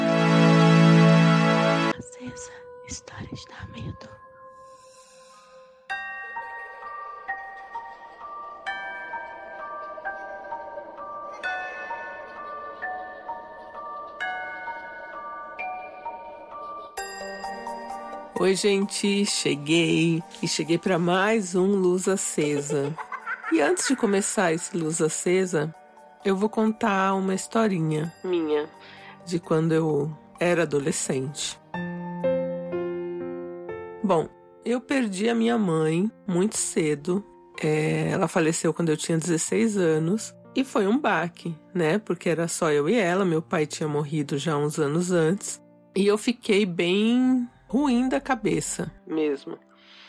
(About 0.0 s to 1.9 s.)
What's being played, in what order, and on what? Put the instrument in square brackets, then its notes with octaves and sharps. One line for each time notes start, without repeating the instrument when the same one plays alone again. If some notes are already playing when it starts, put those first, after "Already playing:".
Already playing: [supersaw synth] E3 A3 C#4 E5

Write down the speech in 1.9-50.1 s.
acesa. Histórias da medo. Oi, gente, cheguei e cheguei para mais um Luz Acesa. E antes de começar esse Luz Acesa, eu vou contar uma historinha minha de quando eu era adolescente. Bom, eu perdi a minha mãe muito cedo. É, ela faleceu quando eu tinha 16 anos. E foi um baque, né? Porque era só eu e ela. Meu pai tinha morrido já uns anos antes. E eu fiquei bem ruim da cabeça mesmo.